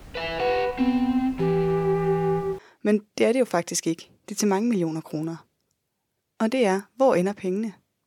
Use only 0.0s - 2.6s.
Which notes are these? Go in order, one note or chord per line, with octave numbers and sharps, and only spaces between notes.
B4 E5
G4 B4 F#5
B3 C4
E3 G4